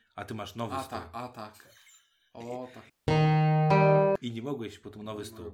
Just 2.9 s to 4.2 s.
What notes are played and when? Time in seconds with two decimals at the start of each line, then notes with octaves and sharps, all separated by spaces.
3.08 D#3 D#4
3.70 G3